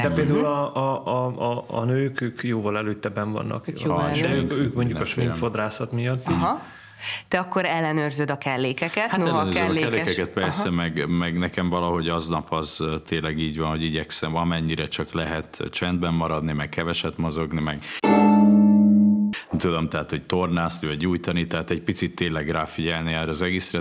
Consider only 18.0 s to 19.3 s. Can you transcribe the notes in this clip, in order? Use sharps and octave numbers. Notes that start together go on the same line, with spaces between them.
G#2 D4 A4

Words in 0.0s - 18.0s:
Igen, de például a, a, a, a, a nők, ők jóval előtte ben vannak. Jóval ha, ők, ők mondjuk a sminkfodrászat miatt is. Aha. Te akkor ellenőrzöd a kellékeket? Hát Noha ellenőrzöm kellékes... a kellékeket persze, meg, meg nekem valahogy aznap az tényleg így van, hogy igyekszem amennyire csak lehet csendben maradni, meg keveset mozogni, meg